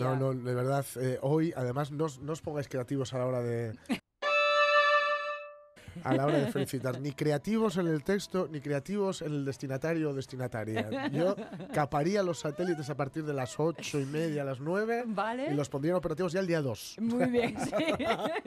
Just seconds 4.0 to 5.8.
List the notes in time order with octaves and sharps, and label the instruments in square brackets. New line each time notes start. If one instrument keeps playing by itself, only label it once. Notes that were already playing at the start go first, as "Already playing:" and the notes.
[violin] D5 E6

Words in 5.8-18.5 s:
a la hora de felicitar, ni creativos en el texto, ni creativos en el destinatario o destinataria. Yo caparía los satélites a partir de las ocho y media, las nueve, Vale. y los pondrían operativos ya el día 2, Muy bien, sí.